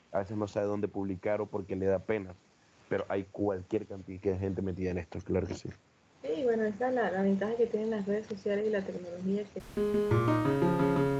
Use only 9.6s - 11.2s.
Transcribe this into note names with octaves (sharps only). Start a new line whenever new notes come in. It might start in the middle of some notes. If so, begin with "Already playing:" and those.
G#3
G#3
A#2
D#4
C#3
F3
C#3
C#3